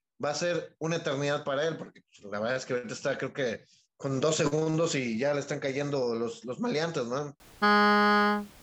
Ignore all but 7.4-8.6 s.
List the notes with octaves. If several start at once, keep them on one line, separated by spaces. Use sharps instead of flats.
G#3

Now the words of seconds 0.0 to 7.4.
va a ser una eternidad para él, porque pues, la verdad es que ahorita está, creo que con dos segundos y ya le están cayendo los, los maleantes, ¿no?